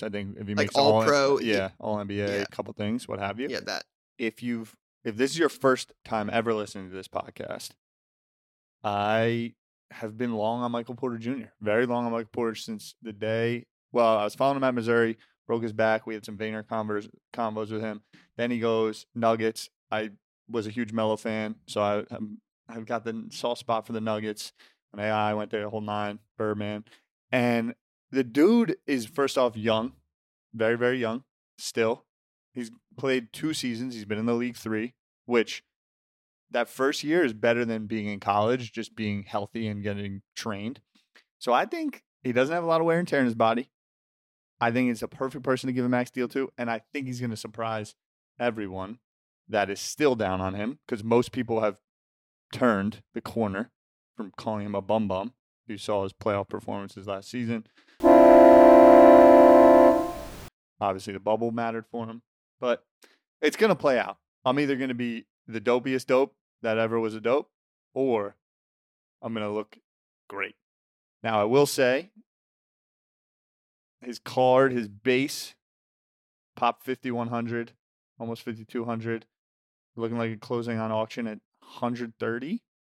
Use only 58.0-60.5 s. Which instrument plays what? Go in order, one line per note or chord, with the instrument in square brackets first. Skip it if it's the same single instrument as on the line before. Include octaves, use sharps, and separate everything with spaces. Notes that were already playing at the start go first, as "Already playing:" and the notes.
[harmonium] C4 D4 E4 F4